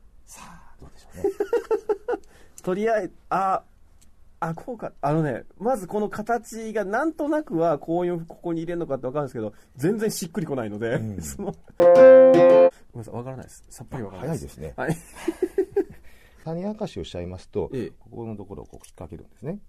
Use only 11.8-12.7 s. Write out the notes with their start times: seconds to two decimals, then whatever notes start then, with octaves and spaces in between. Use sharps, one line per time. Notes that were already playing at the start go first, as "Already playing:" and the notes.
Already playing: F3
11.95 C4
12.34 F3
12.50 A3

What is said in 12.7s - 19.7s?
んなさい、わからないです。さっぱりわからないです。早いですねはい。谷明かしをしちゃいますと、ええここのところをこう引っ掛けるんですね。